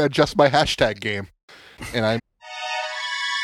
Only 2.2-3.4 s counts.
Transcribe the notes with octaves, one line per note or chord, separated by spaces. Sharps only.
D#5 F#5 A5 A#5
B5 C#6 G#6 A6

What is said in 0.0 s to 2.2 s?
adjust my hashtag game, and I'm